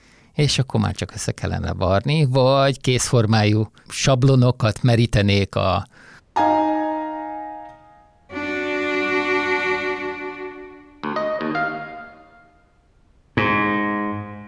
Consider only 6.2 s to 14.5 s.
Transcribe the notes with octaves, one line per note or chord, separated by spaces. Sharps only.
D#4 F5 G#5 A#5
D4 F#4
D2
D#5
D#2
F5
G#2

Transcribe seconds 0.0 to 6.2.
és akkor már csak össze kellene varni, vagy készformájú sablonokat merítenék a